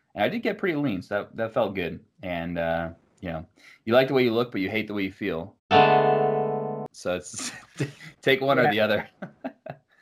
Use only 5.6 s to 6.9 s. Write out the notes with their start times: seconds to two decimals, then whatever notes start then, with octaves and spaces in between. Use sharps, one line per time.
5.71 D3 G#3 A3 B3 A4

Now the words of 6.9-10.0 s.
So it's take one yeah. or the other.